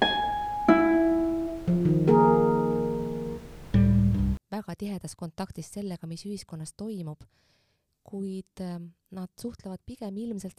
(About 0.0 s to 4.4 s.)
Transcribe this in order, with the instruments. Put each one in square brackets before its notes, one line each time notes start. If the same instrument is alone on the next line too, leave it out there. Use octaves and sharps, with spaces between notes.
[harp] G#5
E4
[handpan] F3
D#3
A#3 G#4 A#4
[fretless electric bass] C#2 A2 G3
C2 G2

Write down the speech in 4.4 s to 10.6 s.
väga tihedas kontaktis sellega, mis ühiskonnas toimub kuid ähm, nad suhtlevad pigem ilmselt